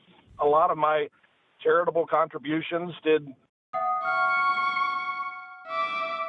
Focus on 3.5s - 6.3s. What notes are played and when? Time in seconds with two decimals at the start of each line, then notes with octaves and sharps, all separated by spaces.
3.73 E5 F#5 D#6
4.05 F#5 C#6 F6
5.68 E5 D6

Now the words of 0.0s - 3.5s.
a lot of my charitable contributions did